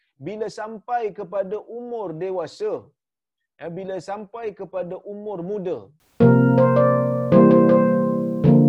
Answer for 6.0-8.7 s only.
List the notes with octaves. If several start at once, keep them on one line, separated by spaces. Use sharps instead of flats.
C3 F3 A#3 A#4
C5
D5
E3 G3 A#3 C5
C5
C5
D3 F3 A#3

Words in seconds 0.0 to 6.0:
Bila sampai kepada umur dewasa, ya, bila sampai kepada umur muda,